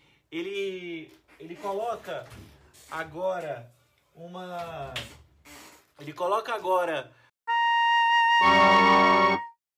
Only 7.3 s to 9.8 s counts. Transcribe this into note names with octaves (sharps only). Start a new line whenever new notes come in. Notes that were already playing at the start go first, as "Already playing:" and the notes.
A#5
F#2 G3 C#6